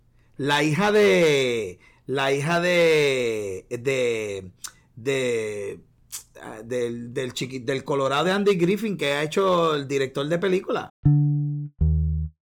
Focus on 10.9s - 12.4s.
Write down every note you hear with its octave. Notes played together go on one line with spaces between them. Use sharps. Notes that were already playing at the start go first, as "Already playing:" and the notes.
D3
D#2